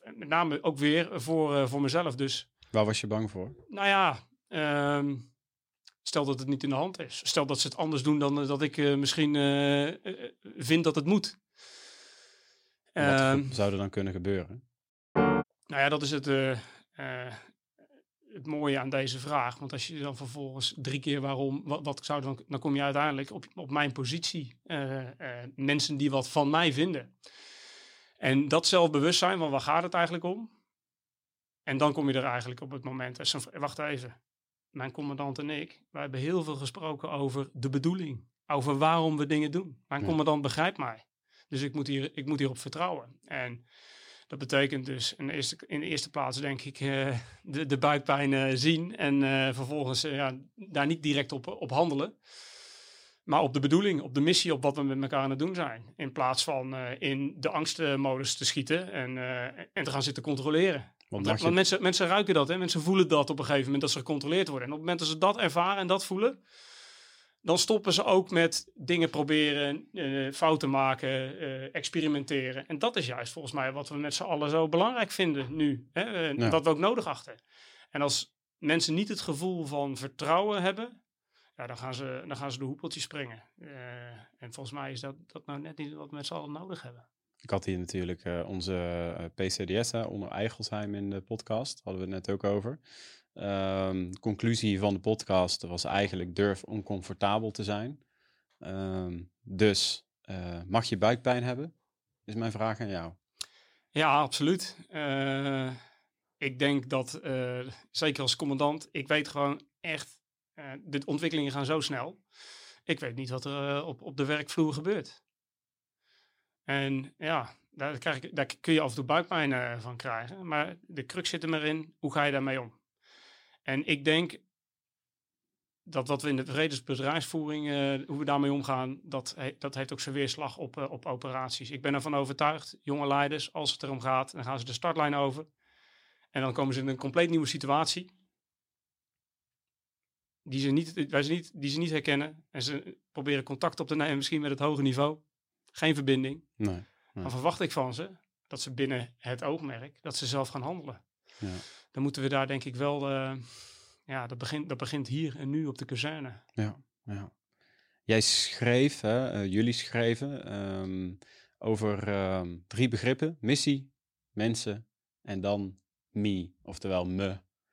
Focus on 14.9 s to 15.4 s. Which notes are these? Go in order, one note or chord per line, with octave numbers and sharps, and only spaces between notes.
D#2 D3 F#3 A#3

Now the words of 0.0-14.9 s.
met name ook weer voor, voor mezelf dus. Waar was je bang voor? Nou ja, um, Stel dat het niet in de hand is. Stel dat ze het anders doen dan dat ik uh, misschien uh, vind dat het moet. Wat ehm, zou er dan kunnen gebeuren?